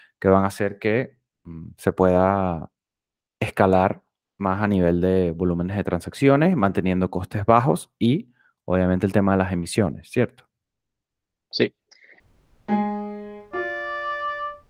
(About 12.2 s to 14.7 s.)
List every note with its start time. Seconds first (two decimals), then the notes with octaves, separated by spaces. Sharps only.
12.68 G#3 G#4
13.53 F4 D5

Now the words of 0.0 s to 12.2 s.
que van a hacer que Mm, se pueda escalar más a nivel de volúmenes de transacciones, manteniendo costes bajos y obviamente el tema de las emisiones, ¿cierto? Sí.